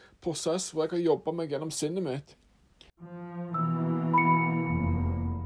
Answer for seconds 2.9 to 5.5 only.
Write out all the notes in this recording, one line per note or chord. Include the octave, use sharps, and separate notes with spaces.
F3
B2 E3 A#3 E6
B5 C#7
F1 E2 A#3